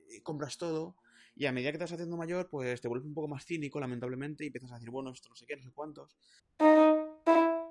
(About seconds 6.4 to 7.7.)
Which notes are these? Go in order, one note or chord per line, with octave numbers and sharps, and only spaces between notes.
D#4
E4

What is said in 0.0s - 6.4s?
compras todo y a medida que te estás haciendo mayor, pues te vuelves un poco más cínico, lamentablemente, y empiezas a decir, bueno, esto no sé qué, no sé cuántos.